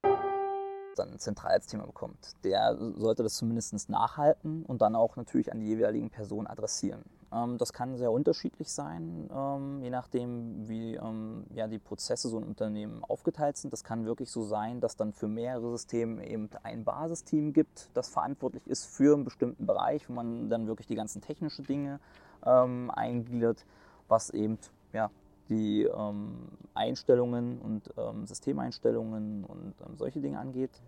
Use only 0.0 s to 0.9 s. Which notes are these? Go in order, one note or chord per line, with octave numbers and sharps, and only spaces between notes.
G4 G5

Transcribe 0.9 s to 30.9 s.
dann zentral als Thema bekommt. Der sollte das zumindest nachhalten und dann auch natürlich an die jeweiligen Personen adressieren. Ähm, das kann sehr unterschiedlich sein, ähm, je nachdem, wie ähm, ja, die Prozesse so ein Unternehmen aufgeteilt sind. Das kann wirklich so sein, dass dann für mehrere Systeme eben ein Basisteam gibt, das verantwortlich ist für einen bestimmten Bereich, wo man dann wirklich die ganzen technischen Dinge eingliedert, was eben ja, die ähm, Einstellungen und ähm, Systemeinstellungen und ähm, solche Dinge angeht.